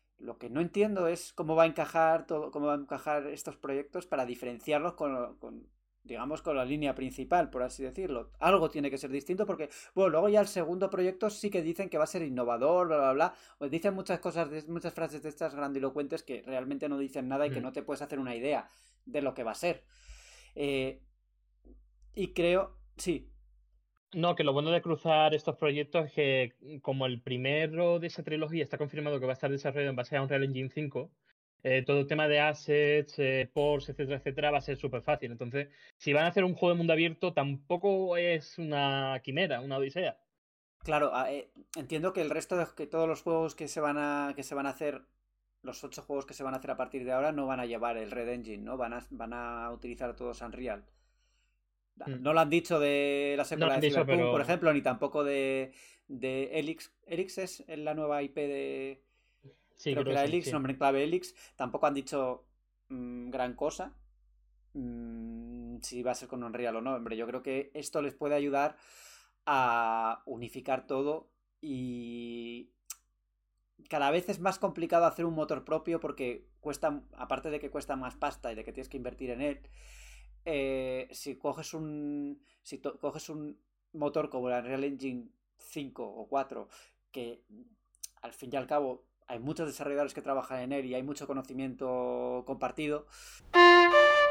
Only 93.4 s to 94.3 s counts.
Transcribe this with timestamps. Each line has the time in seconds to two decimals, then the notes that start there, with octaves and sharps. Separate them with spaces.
93.55 F4
93.92 D5